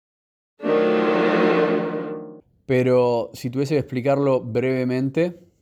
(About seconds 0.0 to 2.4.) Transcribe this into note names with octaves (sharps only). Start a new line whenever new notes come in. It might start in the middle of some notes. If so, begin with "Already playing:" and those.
D#3 F3 F#3 A3 D4 A#4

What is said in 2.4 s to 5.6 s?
Pero si tuviese que explicarlo brevemente,